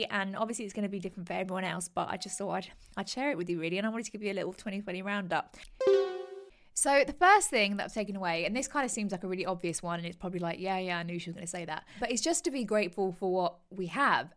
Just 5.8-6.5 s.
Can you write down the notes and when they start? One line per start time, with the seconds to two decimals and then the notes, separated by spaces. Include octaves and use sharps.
5.81 C5
5.87 G4
5.93 F#4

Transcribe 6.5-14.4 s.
So, the first thing that I've taken away, and this kind of seems like a really obvious one, and it's probably like, yeah, yeah, I knew she was going to say that, but it's just to be grateful for what we have.